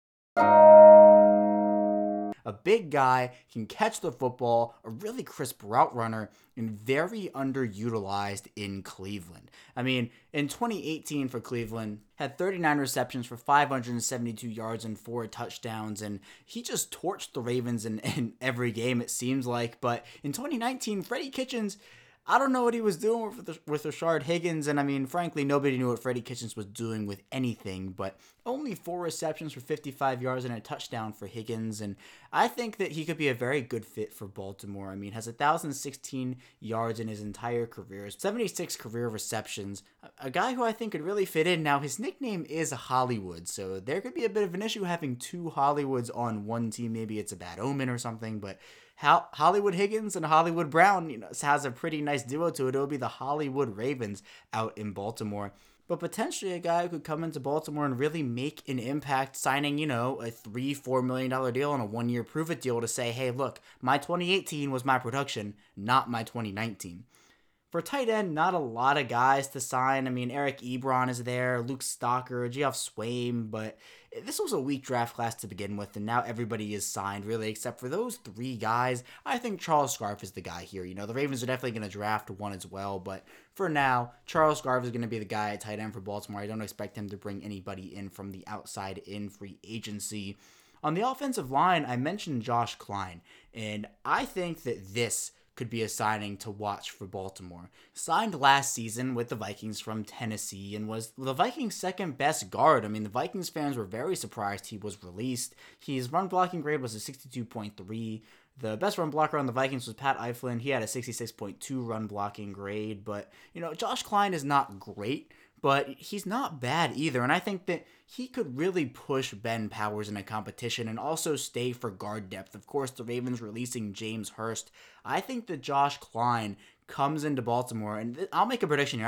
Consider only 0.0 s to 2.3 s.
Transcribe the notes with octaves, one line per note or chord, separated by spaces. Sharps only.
G#2 D#4 D#5 F5